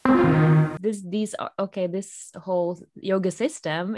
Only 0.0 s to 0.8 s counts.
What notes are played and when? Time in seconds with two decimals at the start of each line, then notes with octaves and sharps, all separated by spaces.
0.05 C4
0.15 F4
0.24 D#3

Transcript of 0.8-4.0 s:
this these are okay, this whole yoga system,